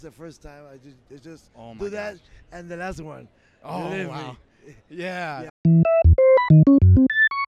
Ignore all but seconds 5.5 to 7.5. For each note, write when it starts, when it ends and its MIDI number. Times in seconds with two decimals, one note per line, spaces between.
5.65 5.83 52
5.85 6.02 76
6.04 6.13 40
6.18 6.37 72
6.37 6.48 83
6.50 6.63 51
6.67 6.78 61
6.82 6.96 42
6.97 7.06 60
7.10 7.27 93
7.31 7.44 85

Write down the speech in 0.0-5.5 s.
the first time I just, I just Oh do that, gosh. and the last one. Oh me. wow. Yeah.